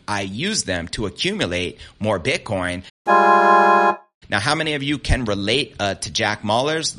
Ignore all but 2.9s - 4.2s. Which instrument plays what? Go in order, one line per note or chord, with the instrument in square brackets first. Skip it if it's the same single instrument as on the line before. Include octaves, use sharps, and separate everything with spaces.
[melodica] G3 G#3 F4 G#5